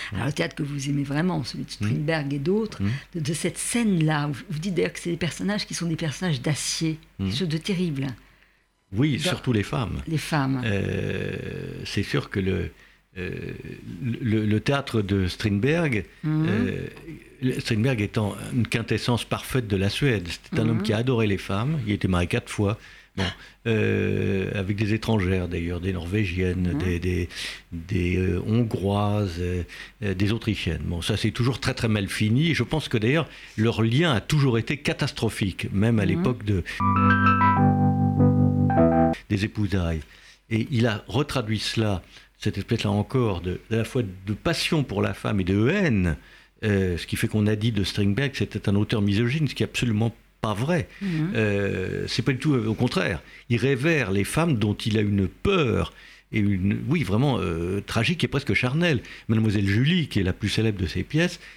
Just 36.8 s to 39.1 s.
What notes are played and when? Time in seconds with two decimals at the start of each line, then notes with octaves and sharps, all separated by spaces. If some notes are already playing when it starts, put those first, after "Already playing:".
Already playing: G2 G3 B3 B5 D6
36.95 G2 G3 B3 E6
37.10 G6
37.26 E6
37.41 B5
37.56 G2 D3 G3 B3 G5
38.17 G2 D3 G3 B3
38.70 G5
38.77 E2 E3 B3 E4 E5
38.92 G5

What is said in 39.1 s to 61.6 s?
des épousailles. Et il a retraduit cela cette espèce là encore de, à la fois de passion pour la femme et de haine, euh, ce qui fait qu'on a dit de Stringberg que c'était un auteur misogyne, ce qui est absolument pas vrai. Mhm. Euh, c'est pas du tout au contraire. Il révère les femmes dont il a une peur et une, oui, vraiment euh, tragique et presque charnelle. Mademoiselle Julie, qui est la plus célèbre de ses pièces,